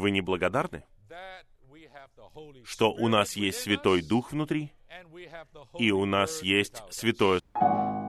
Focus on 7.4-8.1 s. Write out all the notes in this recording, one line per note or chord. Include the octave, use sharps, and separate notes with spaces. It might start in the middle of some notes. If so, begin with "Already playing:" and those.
G#5
G#1 F#5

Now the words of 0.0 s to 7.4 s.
вы не благодарны, что у нас есть Святой Дух внутри, и у нас есть Святое